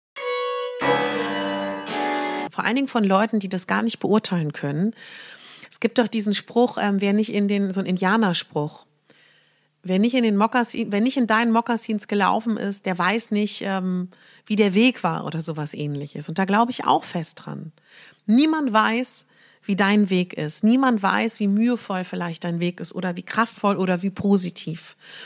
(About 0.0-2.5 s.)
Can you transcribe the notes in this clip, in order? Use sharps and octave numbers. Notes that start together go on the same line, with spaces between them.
B4 C#5
C#2 F3 B3 C#4 D4 E4 B4 B5
G2 A#3 A#4 E5
F#3 A3 B3 D4 G#4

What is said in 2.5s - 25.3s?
Vor allen Dingen von Leuten, die das gar nicht beurteilen können. Es gibt doch diesen Spruch, ähm, wer nicht in den, so ein Indianerspruch. wer nicht in den Mokassin, wer nicht in deinen Mokassins gelaufen ist, der weiß nicht, ähm, wie der Weg war oder sowas ähnliches. Und da glaube ich auch fest dran. Niemand weiß, wie dein Weg ist. Niemand weiß, wie mühevoll vielleicht dein Weg ist oder wie kraftvoll oder wie positiv.